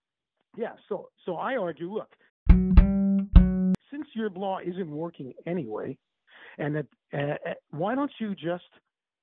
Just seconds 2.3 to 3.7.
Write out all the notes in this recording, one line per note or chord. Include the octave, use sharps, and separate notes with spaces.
F#3
G3
F#3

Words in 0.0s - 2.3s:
Yeah. So so I argue, look,